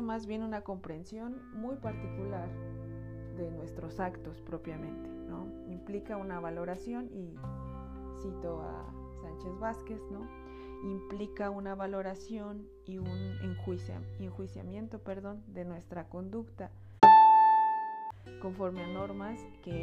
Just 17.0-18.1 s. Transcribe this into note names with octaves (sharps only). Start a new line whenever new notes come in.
A5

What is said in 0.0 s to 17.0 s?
más bien una comprensión muy particular de nuestros actos propiamente, ¿no? Implica una valoración y cito a Sánchez Vázquez, ¿no? implica una valoración y un enjuiciamiento perdón, de nuestra conducta